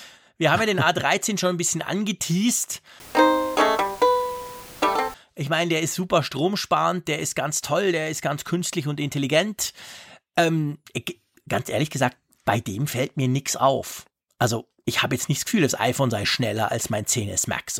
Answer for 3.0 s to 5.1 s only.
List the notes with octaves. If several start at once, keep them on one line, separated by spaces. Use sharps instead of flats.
C4 D#4 C5
G#3 A3 C#4 G#4
G3
B4
G3 A3 G4
C4 A4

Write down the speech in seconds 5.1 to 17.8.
Ich meine, der ist super stromsparend, der ist ganz toll, der ist ganz künstlich und intelligent. Ähm, ganz ehrlich gesagt, bei dem fällt mir nichts auf. Also, ich habe jetzt nicht das Gefühl, das iPhone sei schneller als mein 10s Max.